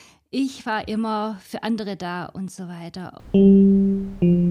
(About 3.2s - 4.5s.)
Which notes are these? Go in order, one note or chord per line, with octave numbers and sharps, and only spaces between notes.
G3
F3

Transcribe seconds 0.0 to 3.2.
Ich war immer für andere da und so weiter.